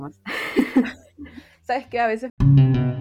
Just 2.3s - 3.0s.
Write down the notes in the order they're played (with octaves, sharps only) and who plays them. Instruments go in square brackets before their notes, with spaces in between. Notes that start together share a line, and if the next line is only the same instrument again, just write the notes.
[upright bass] C#3
C3
B2